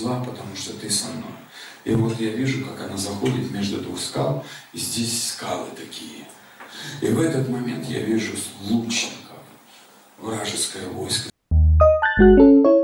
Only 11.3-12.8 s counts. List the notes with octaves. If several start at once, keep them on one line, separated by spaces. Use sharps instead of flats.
D#2
D#5 D#6
A5 F#6 G6 A6
G1 G#3 F#4 F#6
C#4 A4
E4 C#5